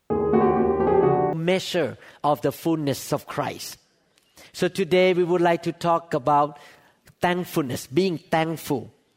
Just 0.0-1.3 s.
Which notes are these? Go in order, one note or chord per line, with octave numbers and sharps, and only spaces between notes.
D#2 G#4
D#2 F#4
G4
F#4
D#2 G4
F3 G4
G#4
G4
D3 F#4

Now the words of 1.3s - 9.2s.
measure of the fullness of Christ. So today we would like to talk about thankfulness, being thankful.